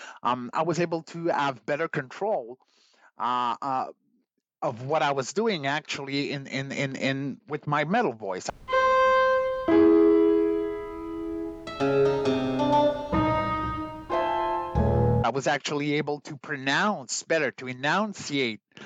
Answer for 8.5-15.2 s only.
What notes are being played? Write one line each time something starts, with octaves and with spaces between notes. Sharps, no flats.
C5
E4 G#4
E5
C#3
D#4
C3
D4
D4
D#4
F4 C5 E5 G#5 A5 C6
D#1 C#2 A3 G#5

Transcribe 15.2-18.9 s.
I was actually able to pronounce better, to enunciate